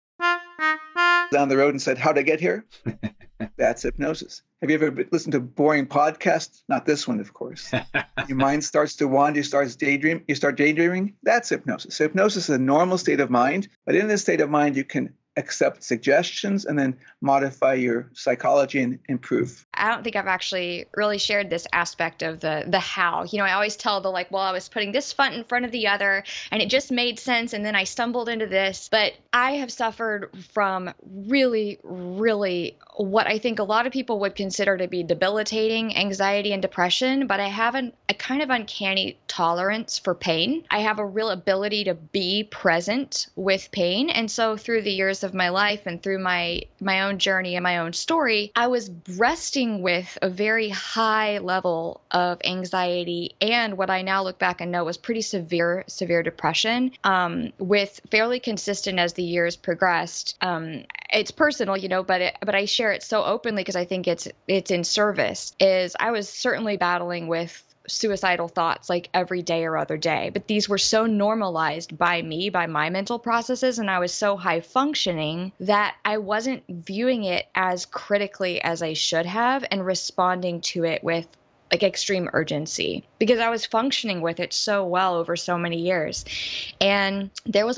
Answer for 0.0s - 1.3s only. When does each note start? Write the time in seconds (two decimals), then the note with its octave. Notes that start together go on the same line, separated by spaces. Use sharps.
0.22 F4
0.60 D#4
0.97 F4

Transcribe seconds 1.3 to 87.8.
down the road and said, How'd I get here? That's hypnosis. Have you ever listened to boring podcasts? Not this one, of course. Your mind starts to wander, you start daydream, you start daydreaming. That's hypnosis. So hypnosis is a normal state of mind, but in this state of mind, you can accept suggestions and then modify your psychology and improve. I don't think I've actually really shared this aspect of the the how. You know, I always tell the like, well, I was putting this front in front of the other and it just made sense and then I stumbled into this. But I have suffered from really really what I think a lot of people would consider to be debilitating anxiety and depression, but I have an, a kind of uncanny tolerance for pain. I have a real ability to be present with pain. And so through the years of my life and through my my own journey and my own story, I was with a very high level of anxiety and what I now look back and know was pretty severe severe depression, um, with fairly consistent as the years progressed. Um, it's personal, you know, but it, but I share it so openly because I think it's it's in service. Is I was certainly battling with suicidal thoughts like every day or other day. But these were so normalized by me, by my mental processes, and I was so high functioning that I wasn't viewing it as critically as I should have and responding to it with like extreme urgency because I was functioning with it so well over so many years. And there was